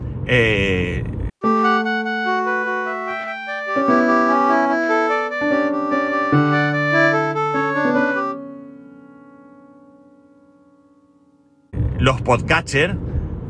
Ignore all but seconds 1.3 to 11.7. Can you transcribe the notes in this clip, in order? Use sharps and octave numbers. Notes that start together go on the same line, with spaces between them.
A3 G4
F#5
F#5
F#5
F#4
B4
F#4
E5
G5
G5
D5
G4
C#4
B3 E4
G4
C#4
E4
E4
A4
D5
D5
D4
C#4 G4
G4
C#4 D5
G4
D3 F#5
D5
D5
E4
A4
A4
C#4 C#5
D4
B3
C#4 B4
G4